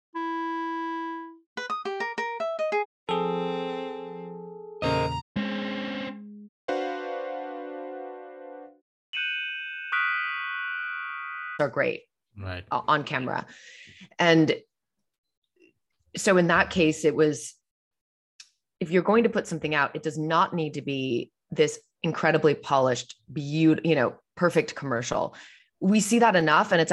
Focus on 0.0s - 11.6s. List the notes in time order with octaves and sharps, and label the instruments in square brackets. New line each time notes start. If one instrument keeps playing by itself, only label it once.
[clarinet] E4
[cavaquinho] B4
D#6
G4
A#4
A#4
E5
D#5
G#4
[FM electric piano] F3 [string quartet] C4 [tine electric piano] G#4 A4
[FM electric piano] E2 A#2 C#3 [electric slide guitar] A#4 C5 D#5 [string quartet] A#5
[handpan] G#3 [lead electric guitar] C4 C#4
[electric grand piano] D4 F#4 B4 C5 F5 F#5
[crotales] F#6 G6 C#7 D#7 E7 F#7
C#6 D#6 F6 F#6 B6 D7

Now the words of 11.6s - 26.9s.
are great Right. on camera. And so in that case, it was if you're going to put something out, it does not need to be this incredibly polished, beautiful, you know, perfect commercial. We see that enough, and it's